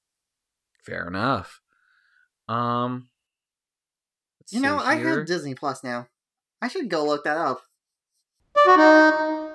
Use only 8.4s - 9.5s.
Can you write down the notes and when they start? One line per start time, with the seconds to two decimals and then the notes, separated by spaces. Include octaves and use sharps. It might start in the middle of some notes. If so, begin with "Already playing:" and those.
8.57 D5
8.67 F#4
8.77 D#4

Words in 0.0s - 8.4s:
Fair enough. Um, let's you know, see I here. have Disney Plus now. I should go look that up.